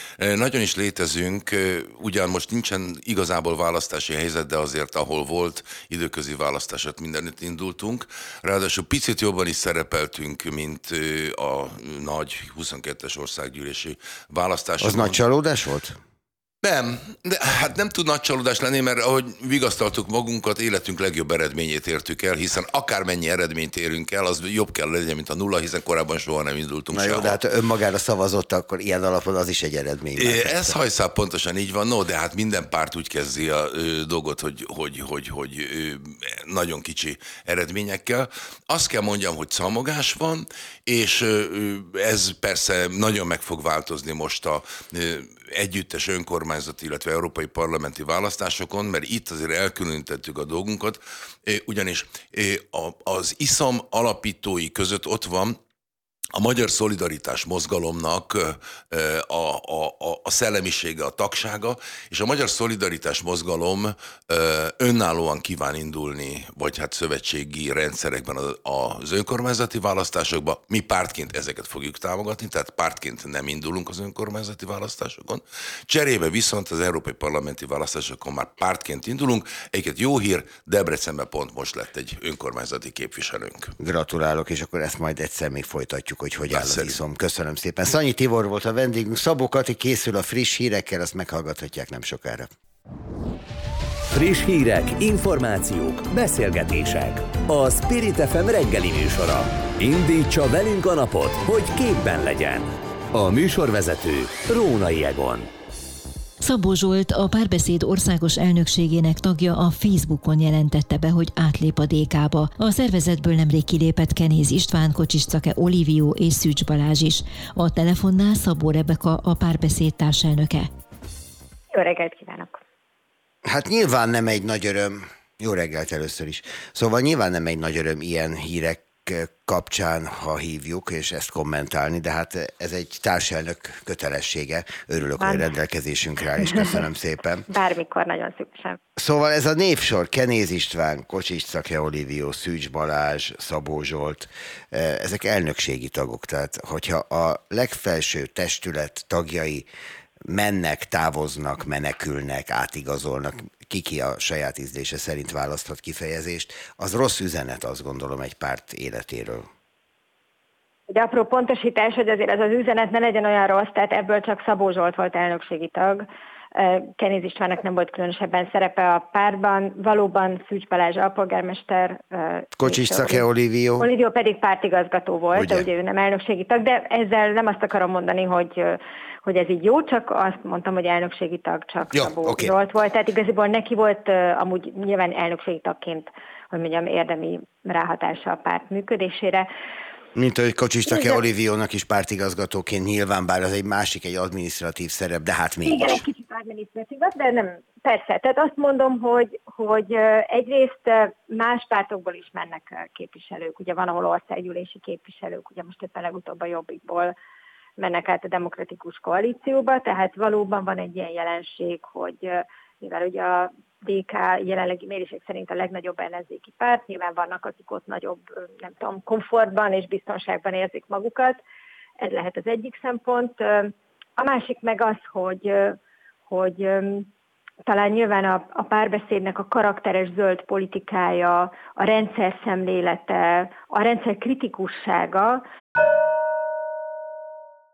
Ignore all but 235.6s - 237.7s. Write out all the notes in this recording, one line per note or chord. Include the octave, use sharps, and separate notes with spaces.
D5 D#5 A#5 F#6